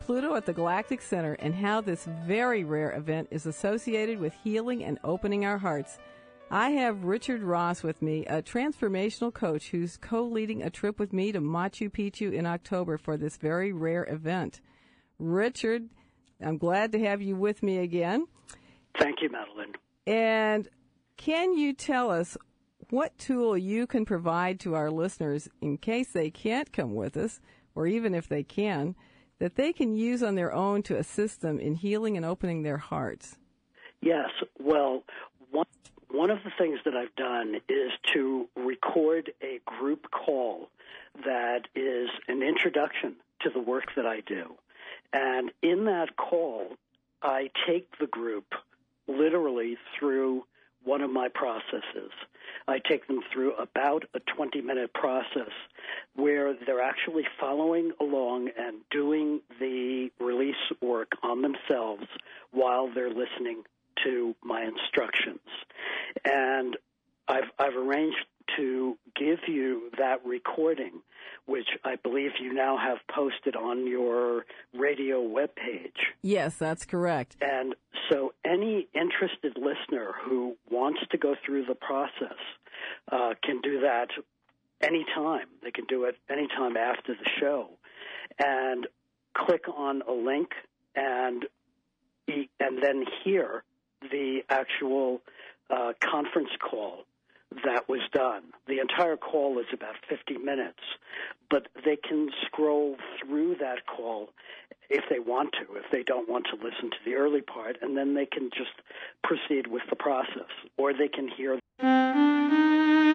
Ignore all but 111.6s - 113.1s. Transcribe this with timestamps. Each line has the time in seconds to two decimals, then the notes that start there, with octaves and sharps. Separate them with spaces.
111.81 C4
112.16 D4
112.51 D#4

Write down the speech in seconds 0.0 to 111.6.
Pluto at the Galactic Center and how this very rare event is associated with healing and opening our hearts. I have Richard Ross with me, a transformational coach who's co-leading a trip with me to Machu Picchu in October for this very rare event. Richard, I'm glad to have you with me again. Thank you, Madeline. And can you tell us what tool you can provide to our listeners in case they can't come with us or even if they can, that they can use on their own to assist them in healing and opening their hearts? Yes. Well, one, one of the things that I've done is to record a group call that is an introduction to the work that I do. And in that call, I take the group literally through one of my processes. I take them through about a 20 minute process where they're actually following along and doing the release work on themselves while they're listening to my instructions. And I've, I've arranged to give you that recording, which I believe you now have posted on your radio webpage. Yes, that's correct. And so any interested listener who wants to go through the process uh, can do that anytime. They can do it anytime after the show, and click on a link and and then hear the actual uh, conference call that was done. The entire call is about 50 minutes, but they can scroll through that call if they want to, if they don't want to listen to the early part, and then they can just proceed with the process. Or they can hear